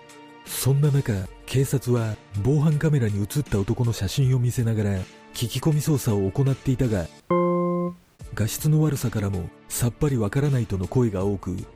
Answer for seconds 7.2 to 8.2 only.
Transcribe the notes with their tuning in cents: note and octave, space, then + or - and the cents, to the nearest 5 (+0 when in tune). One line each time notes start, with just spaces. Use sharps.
F3 +10 C6 +5